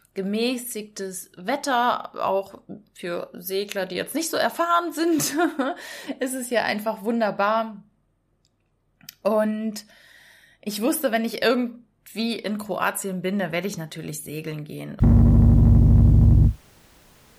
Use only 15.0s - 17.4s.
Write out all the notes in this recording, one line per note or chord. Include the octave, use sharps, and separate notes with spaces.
G#1 D2 A#3